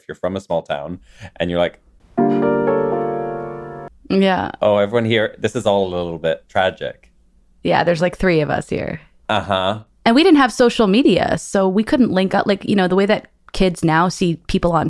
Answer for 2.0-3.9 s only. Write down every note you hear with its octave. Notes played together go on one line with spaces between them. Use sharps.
D3 G3 A#3 F4
A#4 D5
A4 C#5
F4 A4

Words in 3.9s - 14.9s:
yeah oh everyone here this is all a little bit tragic yeah there's like three of us here uh-huh and we didn't have social media, so we couldn't link up like, you know, the way that kids now see people on